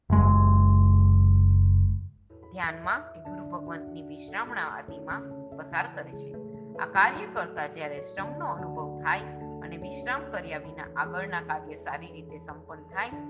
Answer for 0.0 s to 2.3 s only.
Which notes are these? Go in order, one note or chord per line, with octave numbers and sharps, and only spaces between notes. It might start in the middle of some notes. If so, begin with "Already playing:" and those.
F#1 G#3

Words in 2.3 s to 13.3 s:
ધ્યાનમાં કે ગુરુ ભગવંતની વિશ્રામણા આદિમાં પસાર કરે છે. આ કાર્ય કરતા જ્યારે શ્રમનો અનુભવ થાય અને વિશ્રામ કર્યા વિના આગળના કાર્ય સારી રીતે સંપન્ન થાય